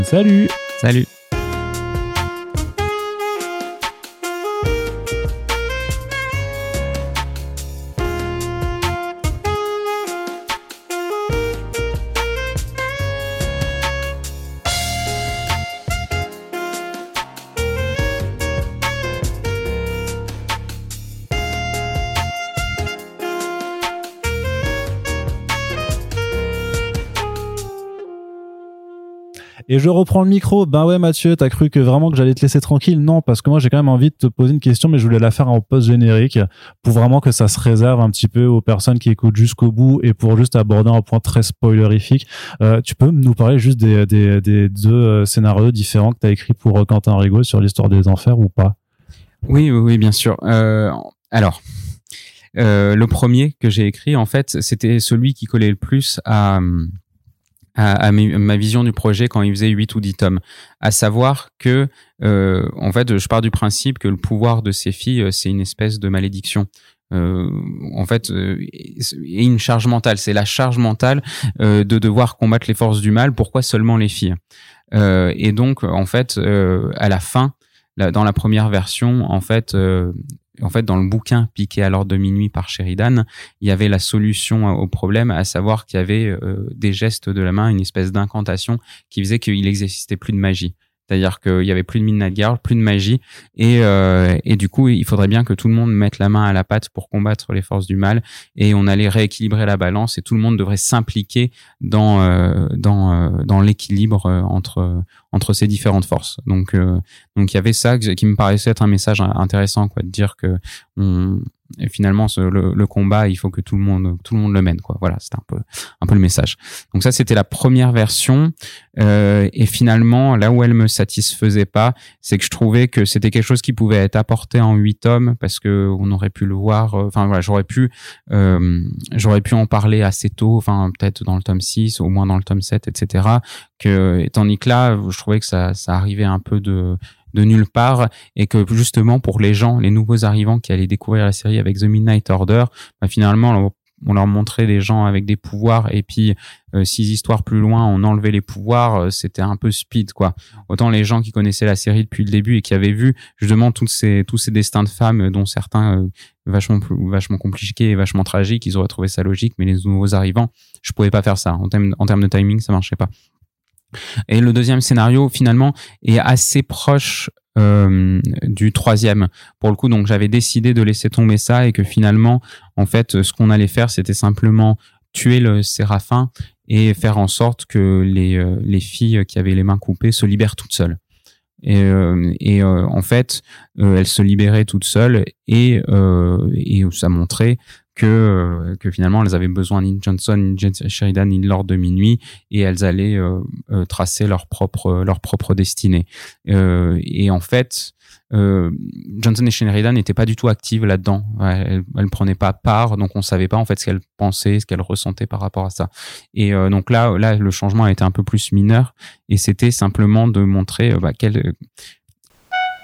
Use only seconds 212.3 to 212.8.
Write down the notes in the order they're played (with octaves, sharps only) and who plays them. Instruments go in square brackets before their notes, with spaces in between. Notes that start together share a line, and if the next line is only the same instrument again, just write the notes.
[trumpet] F#5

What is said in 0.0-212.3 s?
Salut! Salut! Et je reprends le micro. Ben ouais, Mathieu, t'as cru que vraiment que j'allais te laisser tranquille? Non, parce que moi j'ai quand même envie de te poser une question, mais je voulais la faire en post générique pour vraiment que ça se réserve un petit peu aux personnes qui écoutent jusqu'au bout et pour juste aborder un point très spoilerifique. Euh, tu peux nous parler juste des, deux euh, scénarios différents que t'as écrit pour euh, Quentin Rigaud sur l'histoire des enfers ou pas? Oui, oui, bien sûr. Alors. Le premier que j'ai écrit, en fait, c'était celui qui collait le plus à, à, ma vision du projet quand il faisait 8 ou 10 tomes. À savoir que, euh, en fait, je pars du principe que le pouvoir de ces filles, euh, c'est une espèce de malédiction. Euh, en fait, euh, et une charge mentale. C'est la charge mentale euh, de devoir combattre les forces du mal. Pourquoi seulement les filles? Euh, Et donc, en fait, à la fin, dans la première version, en fait, en fait, dans le bouquin piqué à l'ordre de minuit par Sheridan, il y avait la solution au problème, à savoir qu'il y avait euh, des gestes de la main, une espèce d'incantation qui faisait qu'il n'existait plus de magie. C'est-à-dire qu'il y avait plus de Midnight Girl, plus de magie, et, euh, et du coup, il faudrait bien que tout le monde mette la main à la pâte pour combattre les forces du mal, et on allait rééquilibrer la balance, et tout le monde devrait s'impliquer dans euh, dans euh, dans l'équilibre euh, entre entre ces différentes forces. Donc donc il y avait ça qui me paraissait être un message intéressant, quoi, de dire que on, et finalement ce, le, le, combat il faut que tout le monde tout le monde le mène quoi. Voilà c'était un peu un peu le message. Donc ça c'était la première version. Euh, et finalement là où elle me satisfaisait pas c'est que je trouvais que c'était quelque chose qui pouvait être apporté en huit tomes parce que on aurait pu le voir euh, enfin voilà j'aurais pu euh, j'aurais pu en parler assez tôt enfin peut-être dans le tome 6 au moins dans le tome 7 etc que tandis que là je trouvais que ça ça arrivait un peu de de nulle part et que justement pour les gens, les nouveaux arrivants qui allaient découvrir la série avec The Midnight Order, bah, finalement on leur montrait des gens avec des pouvoirs et puis euh, six histoires plus loin on enlevait les pouvoirs euh, c'était un peu speed quoi. Autant les gens qui connaissaient la série depuis le début et qui avaient vu justement tous ces tous ces destins de femmes dont certains euh, vachement vachement compliqués et vachement tragiques ils auraient trouvé ça logique mais les nouveaux arrivants je pouvais pas faire ça. En termes en termes de timing ça marchait pas et le deuxième scénario, finalement, est assez proche euh, du troisième. Pour le coup, donc j'avais décidé de laisser tomber ça et que finalement, en fait, ce qu'on allait faire, c'était simplement tuer le séraphin et faire en sorte que les, euh, les filles qui avaient les mains coupées se libèrent toutes seules. Et, euh, et en fait, elles se libéraient toutes seules et, et ça montrait que, euh, que finalement elles avaient besoin ni Johnson, ni Sheridan, ni de de minuit, et elles allaient euh, euh, tracer leur propre leur propre destinée. et en fait, Johnson et Sheridan n'étaient pas du tout actives là-dedans. Elles, elles prenaient pas part, donc on savait pas en fait ce qu'elles pensaient, ce qu'elles ressentaient par rapport à ça. Et donc là, là, le changement a été un peu plus mineur, et c'était simplement de montrer bah, quelle